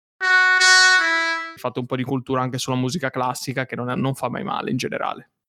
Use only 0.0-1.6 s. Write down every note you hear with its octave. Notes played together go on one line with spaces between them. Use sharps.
F#4
F#4
E4